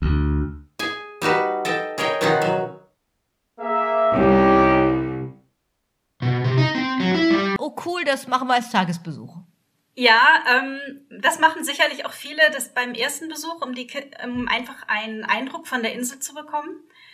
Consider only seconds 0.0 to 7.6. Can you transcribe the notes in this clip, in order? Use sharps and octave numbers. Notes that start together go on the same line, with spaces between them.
D2
G#4 G#5
G3 D#4 F#4 B4
A4 D#5 G5
G#4 A#4 C#5 D#5 G5
B2 D#3 C#4 D#4 F4 F#5
F#3
A#3 G#4 E5
C2 C#4 D#4 G4
B2
C3
D#4
C4
F#3
E4
G3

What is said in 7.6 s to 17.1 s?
oh cool, das machen wir als Tagesbesuch. Ja, ähm, das machen sicherlich auch viele, das beim ersten Besuch, um, die, um einfach einen Eindruck von der Insel zu bekommen.